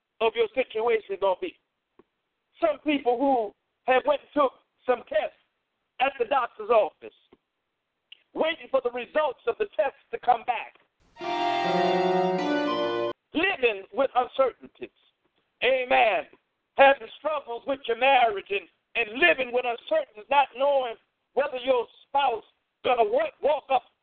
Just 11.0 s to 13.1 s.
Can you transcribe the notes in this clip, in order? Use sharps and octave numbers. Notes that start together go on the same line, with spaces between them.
F4 G4 E5 F5 A#5
F3 F#3
A#1 D4 B4 D5
A#2 C6